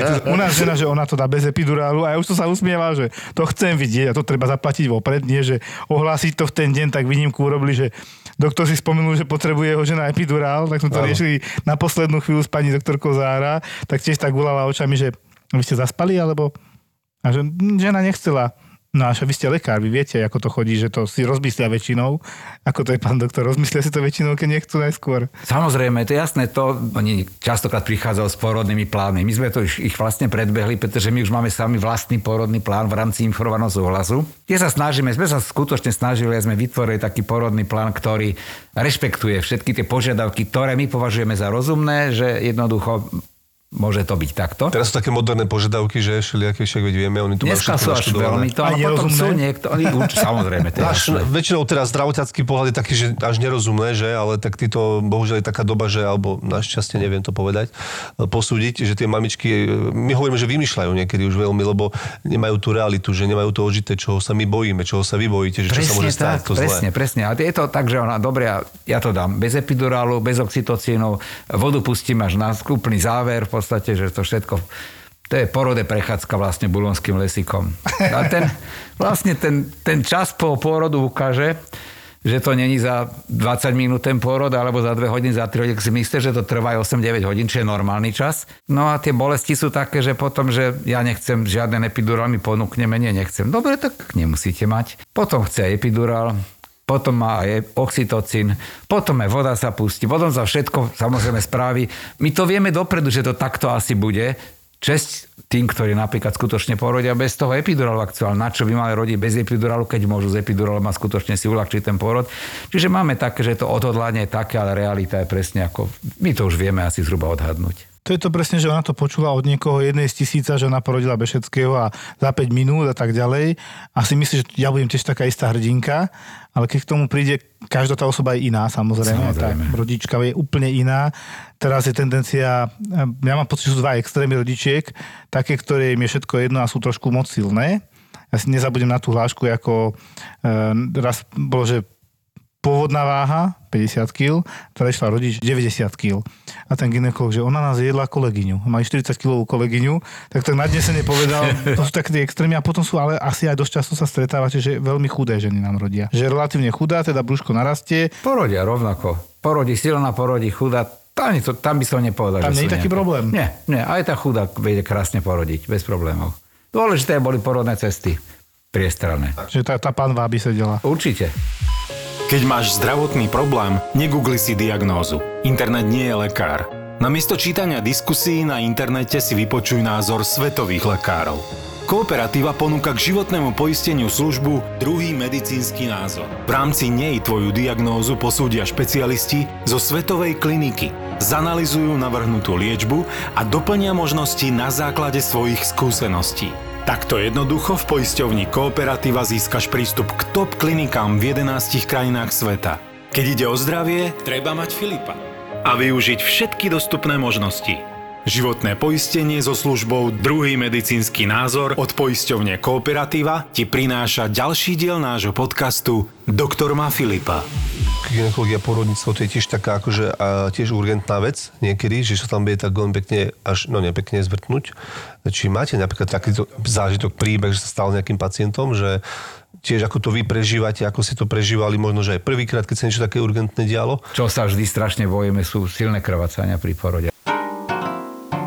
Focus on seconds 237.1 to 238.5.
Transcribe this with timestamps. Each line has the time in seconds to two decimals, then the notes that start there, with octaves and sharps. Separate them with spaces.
237.26 G3 G#3 D4 D#4 A#4
237.69 F3 G#3 A#3 F#4
237.81 C4 E4
238.32 D3 F3 F#3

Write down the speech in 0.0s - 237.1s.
Okay. U nás žena, že ona to dá bez epidurálu a ja už som sa usmieval, že to chcem vidieť a to treba zaplatiť vopred, nie, že ohlásiť to v ten deň, tak výnimku urobili, že doktor si spomenul, že potrebuje jeho žena epidurál, tak sme to riešili na poslednú chvíľu s pani doktorkou Zára, tak tiež tak gulala očami, že vy ste zaspali, alebo... A že žena nechcela. No a vy ste lekár, vy viete, ako to chodí, že to si rozmyslia väčšinou. Ako to je, pán doktor, rozmyslia si to väčšinou, keď nechcú najskôr. Samozrejme, to je jasné, to oni častokrát prichádzajú s porodnými plánmi. My sme to ich, ich vlastne predbehli, pretože my už máme sami vlastný porodný plán v rámci informovaného súhlasu. Kde sa snažíme, sme sa skutočne snažili, sme vytvorili taký porodný plán, ktorý rešpektuje všetky tie požiadavky, ktoré my považujeme za rozumné, že jednoducho Môže to byť takto. Teraz sú také moderné požiadavky, že všelijaké však veď vieme, oni tu Dneska sú až veľmi to, ale potom sú niektorí, samozrejme. To až, väčšinou teraz zdravotnícky pohľad je taký, že až nerozumné, že, ale tak títo, bohužiaľ je taká doba, že, alebo našťastie neviem to povedať, posúdiť, že tie mamičky, my hovoríme, že vymýšľajú niekedy už veľmi, lebo nemajú tú realitu, že nemajú to ožité, čoho sa my bojíme, čoho sa vy bojíte, že presne čo sa môže stať, tak, to presne, zlé. Presne, A je to tak, že ona, dobre, ja to dám bez epidurálu, bez oxytocínu, vodu pustím až na úplný záver, v podstate, že to všetko to je porode prechádzka vlastne bulonským lesikom. A ten, vlastne ten, ten čas po pôrodu ukáže, že to není za 20 minút ten pôrod, alebo za 2 hodiny, za 3 hodiny, si myslíte, že to trvá 8-9 hodín, čo je normálny čas. No a tie bolesti sú také, že potom, že ja nechcem žiaden epidurál, mi ponúkneme, nie, nechcem. Dobre, tak nemusíte mať. Potom chce epidurál, potom má aj oxytocín, potom aj voda sa pustí, potom sa všetko samozrejme správi. My to vieme dopredu, že to takto asi bude. Česť tým, ktorí napríklad skutočne porodia bez toho epidurálu aktuálne. Na čo by mali rodiť bez epidurálu, keď môžu z epidurálu a skutočne si uľahčiť ten porod. Čiže máme také, že to odhodlanie je také, ale realita je presne ako... My to už vieme asi zhruba odhadnúť. To je to presne, že ona to počula od niekoho jednej z tisíca, že ona porodila bez všetkého a za 5 minút a tak ďalej. A si myslí, že ja budem tiež taká istá hrdinka, ale keď k tomu príde, každá tá osoba je iná samozrejme. samozrejme. Tá rodička je úplne iná. Teraz je tendencia, ja mám pocit, že sú dva extrémy rodičiek, také, ktoré im je všetko jedno a sú trošku moc silné. Ja si nezabudem na tú hlášku, ako e, raz bolo, že pôvodná váha 50 kg, išla rodič 90 kg. A ten ginekolog, že ona nás jedla kolegyňu. Mali 40 kg kolegyňu, tak tak nadnesene povedal, to sú také extrémy a potom sú ale asi aj dosť často sa stretávate, že veľmi chudé ženy nám rodia. Že relatívne chudá, teda brúško narastie. Porodia rovnako. Porodí silná, porodí chudá, tam, to, tam by som nepovedal, tam nie je taký nejaké. problém. Nie, nie, aj tá chudá vie krásne porodiť, bez problémov. Dôležité boli porodné cesty priestranné. Takže tá, tá panva by sedela. Určite. Keď máš zdravotný problém, negoogli si diagnózu. Internet nie je lekár. Namiesto čítania diskusí na internete si vypočuj názor svetových lekárov. Kooperatíva ponúka k životnému poisteniu službu druhý medicínsky názor. V rámci nej tvoju diagnózu posúdia špecialisti zo svetovej kliniky. Zanalizujú navrhnutú liečbu a doplnia možnosti na základe svojich skúseností. Takto jednoducho v poisťovni Kooperativa získaš prístup k top klinikám v 11 krajinách sveta. Keď ide o zdravie, treba mať Filipa. A využiť všetky dostupné možnosti. Životné poistenie so službou Druhý medicínsky názor od poisťovne Kooperativa ti prináša ďalší diel nášho podcastu Doktor má Filipa ginekologia porodníctvo to je tiež taká akože a tiež urgentná vec niekedy, že sa tam bude tak veľmi pekne až, no nepekne zvrtnúť. Či máte napríklad takýto zážitok, príbeh, že sa stal nejakým pacientom, že tiež ako to vy prežívate, ako si to prežívali, možno, že aj prvýkrát, keď sa niečo také urgentné dialo? Čo sa vždy strašne bojíme, sú silné krvácania pri porode.